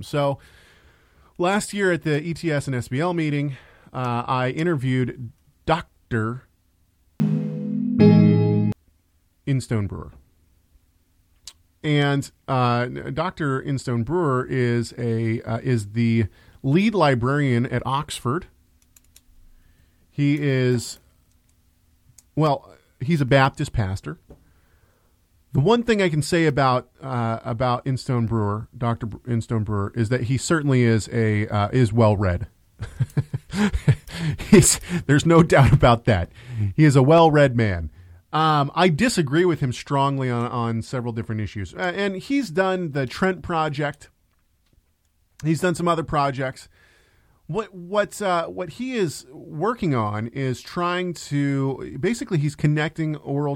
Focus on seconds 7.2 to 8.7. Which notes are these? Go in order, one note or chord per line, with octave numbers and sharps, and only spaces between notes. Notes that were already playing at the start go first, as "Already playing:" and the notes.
Already playing: D#3 G#3 B3
A2 E3 G#3 D#4 G#4